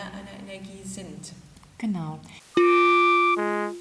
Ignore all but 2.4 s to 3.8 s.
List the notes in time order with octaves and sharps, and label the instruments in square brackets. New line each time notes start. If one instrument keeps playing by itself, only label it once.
[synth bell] F4 [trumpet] D6
[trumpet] G#3